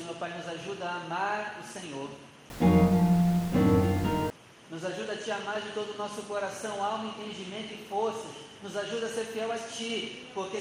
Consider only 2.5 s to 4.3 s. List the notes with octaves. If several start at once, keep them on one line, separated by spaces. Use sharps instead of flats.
F2 D#3 F#3 D#4 F5 G#5
F3
F#2 A2 D#3 C4 D4
F4
D3 D#4 A#4